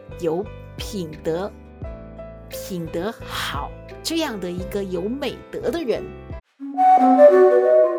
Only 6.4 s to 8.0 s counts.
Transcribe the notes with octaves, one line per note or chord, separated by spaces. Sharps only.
C#4
F#5
C4
D5
F#4
B4
D#5
F4